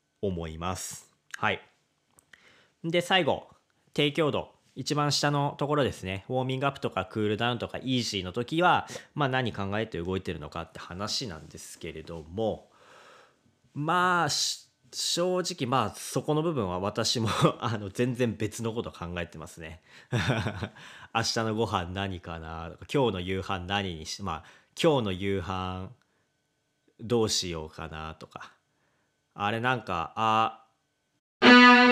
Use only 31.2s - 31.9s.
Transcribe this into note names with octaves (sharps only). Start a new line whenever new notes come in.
B3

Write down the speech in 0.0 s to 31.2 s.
思います。はい。で最後低強度一番下のところですね、ウォーミングアップとかクールダウンとかイージーの時は、まあ何考えて動いてるのかって話なんですけれども、まあ、正直まあそこの部分は私もあの全然別のこと考えてますね。明日のご飯何かなとか今日の夕飯何にしまあ今日の夕飯どうしようかなとか。あれなんかあ